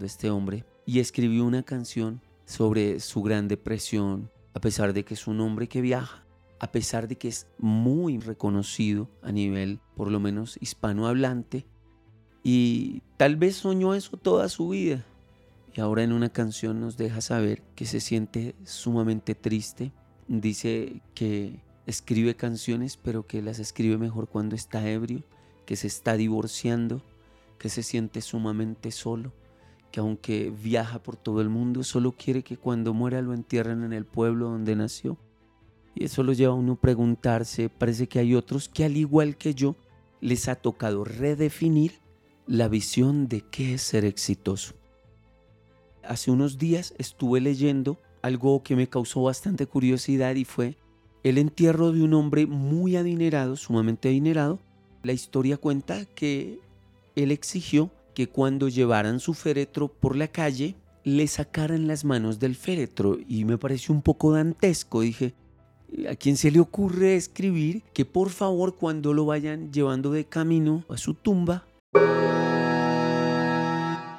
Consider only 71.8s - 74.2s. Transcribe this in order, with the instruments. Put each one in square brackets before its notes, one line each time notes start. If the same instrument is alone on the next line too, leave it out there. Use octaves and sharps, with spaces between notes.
[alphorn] B2 [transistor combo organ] E3 [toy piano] G#4 C5 [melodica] G#5 A#5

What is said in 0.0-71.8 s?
este hombre y escribió una canción sobre su gran depresión, a pesar de que es un hombre que viaja, a pesar de que es muy reconocido a nivel por lo menos hispanohablante y tal vez soñó eso toda su vida. Y ahora en una canción nos deja saber que se siente sumamente triste, dice que escribe canciones, pero que las escribe mejor cuando está ebrio, que se está divorciando, que se siente sumamente solo, que aunque viaja por todo el mundo, solo quiere que cuando muera lo entierren en el pueblo donde nació. Y eso lo lleva a uno a preguntarse, parece que hay otros que al igual que yo, les ha tocado redefinir la visión de qué es ser exitoso. Hace unos días estuve leyendo algo que me causó bastante curiosidad y fue el entierro de un hombre muy adinerado, sumamente adinerado. La historia cuenta que él exigió que cuando llevaran su féretro por la calle, le sacaran las manos del féretro y me pareció un poco dantesco. Dije, ¿a quién se le ocurre escribir que por favor cuando lo vayan llevando de camino a su tumba,